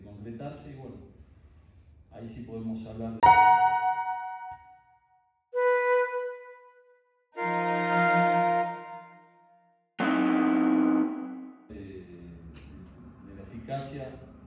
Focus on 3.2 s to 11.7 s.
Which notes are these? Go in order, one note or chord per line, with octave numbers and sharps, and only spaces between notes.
F#5 A#5
B4
F3 D#4 F4 A#4 F5
F#3 B3 C4 D#4 E4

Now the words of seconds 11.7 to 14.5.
de, de la eficacia